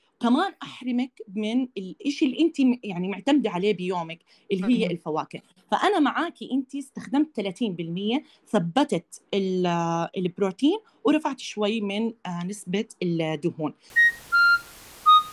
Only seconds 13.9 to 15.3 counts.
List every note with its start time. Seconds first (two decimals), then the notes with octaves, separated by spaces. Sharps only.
13.96 A#6
14.32 F6
15.06 D#6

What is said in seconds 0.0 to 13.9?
كمان أحرمك من الشيء اللي أنت يعني معتمدة عليه بيومك اللي هي الفواكه. فأنا معاكي أنت استخدمت 30% ثبتت البروتين ورفعت شوي من آه، نسبة الدهون.